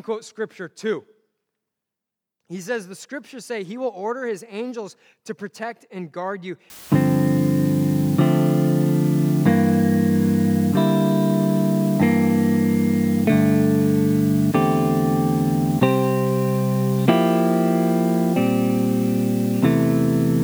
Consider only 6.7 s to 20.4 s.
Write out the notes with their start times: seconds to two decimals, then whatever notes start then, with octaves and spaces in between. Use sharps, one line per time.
6.92 G2 D3 F3 C4
8.18 D3 F3 A3 C4
9.46 G2 E3 A#3
10.73 D3 G3 A#3 E4
12.00 G2 E3 A#3
13.27 G2 D3 A3
14.54 E2 D3 A3 C4 G4
15.81 C3 G3 C4 G4 C5
17.08 F3 A#3 E4 G4
18.36 A#2 G3 C4
19.62 E2 C3 E3 A3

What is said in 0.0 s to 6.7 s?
quote scripture too. He says, The scriptures say he will order his angels to protect and guard you,